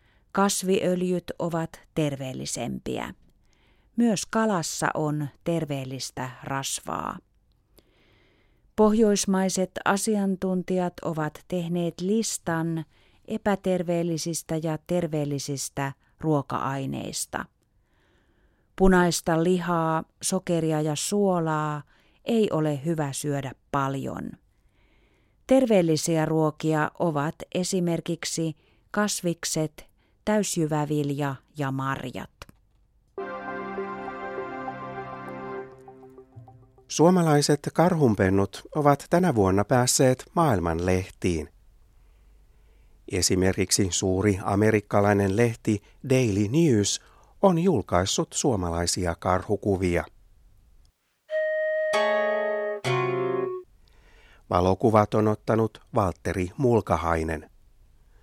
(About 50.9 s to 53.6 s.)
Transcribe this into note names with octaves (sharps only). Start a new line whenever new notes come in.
D#5
A3 G#4 C#5
C3 F#3 F4 F#4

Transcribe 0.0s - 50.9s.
Kasviöljyt ovat terveellisempiä. Myös kalassa on terveellistä rasvaa. Pohjoismaiset asiantuntijat ovat tehneet listan epäterveellisistä ja terveellisistä ruoka-aineista. Punaista lihaa, sokeria ja suolaa ei ole hyvä syödä paljon. Terveellisiä ruokia ovat esimerkiksi kasvikset, täysjyvävilja ja marjat. Suomalaiset karhunpennut ovat tänä vuonna päässeet maailman lehtiin. Esimerkiksi suuri amerikkalainen lehti Daily News on julkaissut suomalaisia karhukuvia.